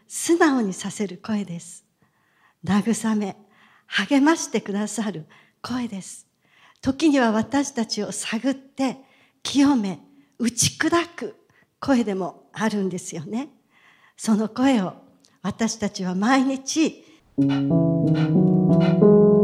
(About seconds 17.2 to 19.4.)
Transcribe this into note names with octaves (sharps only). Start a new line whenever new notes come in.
C#3
E3
D#3
F#3
E3
G#3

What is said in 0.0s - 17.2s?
素直にさせる声です。慰め、励ましてくださる声です。時には私たちを探って、清め、打ち砕く声でもあるんですよね。その声を私たちは毎日